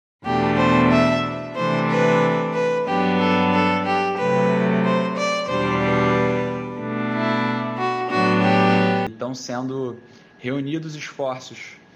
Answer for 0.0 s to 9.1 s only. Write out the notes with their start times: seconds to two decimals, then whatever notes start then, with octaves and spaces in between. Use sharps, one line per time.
0.25 E2 B2 A3 D4 G4
0.58 C5
0.91 E5
1.55 C3 E3 A3 D4 C5
1.89 B4
2.53 B4
2.87 G2 F#3 B3 D4 G4
3.19 A4
3.52 A4
3.85 G4
4.17 C3 F#3 A3 B4
4.83 C5
5.16 D5
5.48 E2 B2 G3 D4 C5
5.81 B4
6.79 B2 A3 D4
7.12 E4
7.77 F#4
8.09 A2 F#3 B3 D4 F#4
8.42 G4